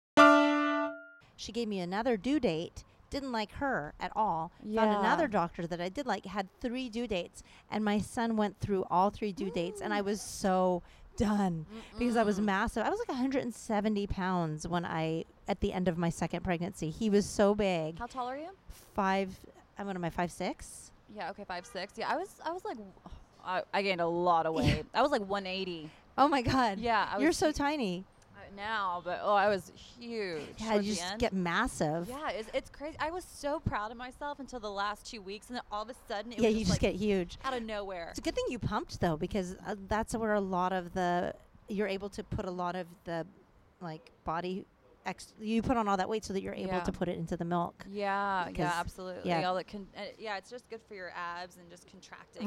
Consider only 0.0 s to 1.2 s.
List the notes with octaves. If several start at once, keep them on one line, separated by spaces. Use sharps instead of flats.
D4 E5 D6 F6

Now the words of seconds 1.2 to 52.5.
She gave me another due date. Didn't like her at all. Found another doctor that I did like. Had three due dates, and my son went through all three due dates, and I was mm. so done because I was massive. I was like 170 pounds when I at the end of my second pregnancy. He was so big. How tall are you? Five. I'm what am I? Five six. Yeah, okay, five six. Yeah, I was I was like, I, I gained a lot of weight. I was like 180. Oh my god. Yeah, You're so tiny. Now, but oh, I was huge. Yeah, you just end. get massive. Yeah, it's, it's crazy. I was so proud of myself until the last two weeks, and then all of a sudden, it Yeah, was you just, just like get huge. out of nowhere. It's a good thing you pumped though, because uh, that's where a lot of the you're able to put a lot of the like body. Ex- you put on all that weight so that you're able Yeah. to put it into the milk. Yeah, yeah, absolutely. yeah. All that con- uh, yeah, it's just good for your abs and just contracting.